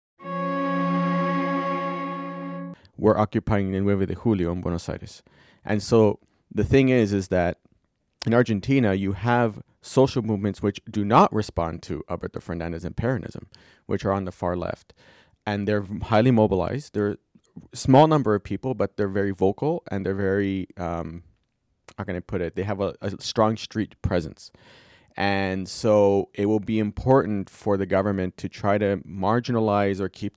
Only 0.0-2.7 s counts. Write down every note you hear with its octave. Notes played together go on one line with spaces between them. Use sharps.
F3 C#4 C#5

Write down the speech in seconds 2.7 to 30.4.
were occupying the 9 de Julio in Buenos Aires. And so the thing is, is that in Argentina, you have social movements which do not respond to Alberto Fernandez and Peronism, which are on the far left. And they're highly mobilized. They're a small number of people, but they're very vocal and they're very, um, how can I put it? They have a, a strong street presence. And so it will be important for the government to try to marginalize or keep